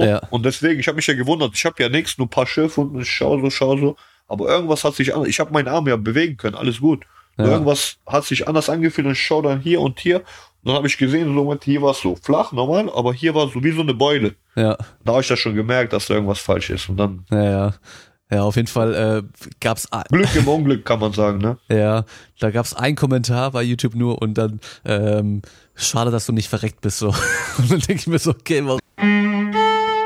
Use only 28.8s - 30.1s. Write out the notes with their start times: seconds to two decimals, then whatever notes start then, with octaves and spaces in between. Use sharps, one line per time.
28.99 G#3
29.53 A4